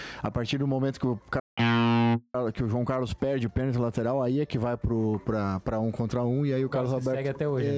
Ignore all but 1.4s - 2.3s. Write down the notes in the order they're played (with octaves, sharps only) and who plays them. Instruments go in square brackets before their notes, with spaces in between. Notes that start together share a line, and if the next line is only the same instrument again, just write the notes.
[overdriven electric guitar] A#2